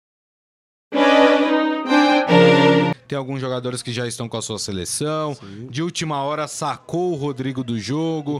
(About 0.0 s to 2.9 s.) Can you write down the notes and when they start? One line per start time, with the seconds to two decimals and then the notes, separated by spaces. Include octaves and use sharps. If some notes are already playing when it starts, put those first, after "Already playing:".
0.95 C#4 D4 B4 D5 D#5
1.49 D#4
1.87 C4 D4 C5 G5 G#5
2.29 C#3 F3 D4 A#4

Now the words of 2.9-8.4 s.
Tem alguns jogadores que já estão com a sua seleção. Sim. De última hora sacou o Rodrigo do jogo.